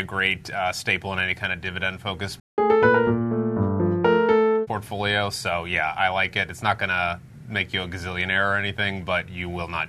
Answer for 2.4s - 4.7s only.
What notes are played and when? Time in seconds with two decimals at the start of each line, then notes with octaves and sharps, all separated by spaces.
2.58 A3 G#4
2.70 A4
2.82 A#2 B4
2.94 A#4
3.07 A#2
3.31 A3
3.56 G2
3.80 F3
4.04 A3 A#4
4.29 A3 A4